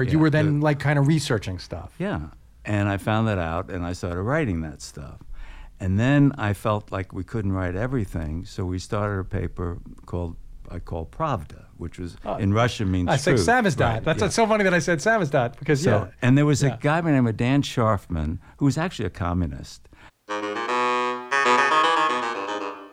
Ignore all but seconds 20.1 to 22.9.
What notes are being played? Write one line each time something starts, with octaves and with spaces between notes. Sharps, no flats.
G#2
G#2
A#2
B2
C#3
B2
C#3
D#3
E3
D#3
B2
A#2
G2
G#2
G2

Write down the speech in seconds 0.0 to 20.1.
you were then the- like kind of researching stuff. Yeah. And I found that out and I started writing that stuff. And then I felt like we couldn't write everything, so we started a paper called I call Pravda, which was Oh. in Russian means I said. Samizdat. Right, That's yeah. so funny that I said Samizdat because So, yeah. and there was Yeah. a guy by the name of Dan Scharfman who was actually a communist,